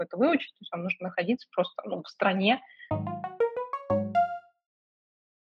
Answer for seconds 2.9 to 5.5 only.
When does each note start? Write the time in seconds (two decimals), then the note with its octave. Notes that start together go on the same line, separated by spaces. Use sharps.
2.91 G#2 D#3 F#3 D#4
3.07 F4
3.24 F#4
3.40 A#4
3.57 B4
3.73 C#5
3.90 G#2 F#3 C#5
4.15 F5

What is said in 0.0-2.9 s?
это выучить, то есть вам нужно находиться просто ну, в стране